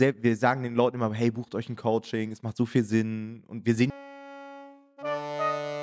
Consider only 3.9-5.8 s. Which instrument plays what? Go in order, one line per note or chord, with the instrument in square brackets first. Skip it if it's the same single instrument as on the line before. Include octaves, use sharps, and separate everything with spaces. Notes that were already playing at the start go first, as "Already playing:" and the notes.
Already playing: [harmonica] C#4
C#4
[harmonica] D3 D4 [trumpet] D5
[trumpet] D#5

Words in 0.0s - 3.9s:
selbst, wir sagen den Leuten immer, hey, bucht euch ein Coaching, es macht so viel Sinn und wir sehen